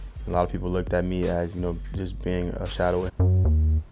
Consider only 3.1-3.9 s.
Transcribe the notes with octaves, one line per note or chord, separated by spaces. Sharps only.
F#2
D#2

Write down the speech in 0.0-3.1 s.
A lot of people looked at me as you know just being a shadow of